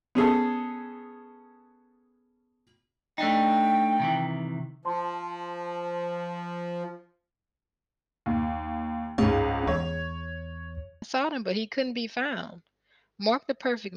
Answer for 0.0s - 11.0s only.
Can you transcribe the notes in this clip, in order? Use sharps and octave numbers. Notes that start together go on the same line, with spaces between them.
B3 C#4 G#4 A4
A3 D4 D#4 G5
C3 D#3 E3
F3 C5 A5 C6
D#2
C#2 G#2 C#4
E2 C#5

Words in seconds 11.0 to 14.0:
sought him, but he couldn't be found. Mark the perfect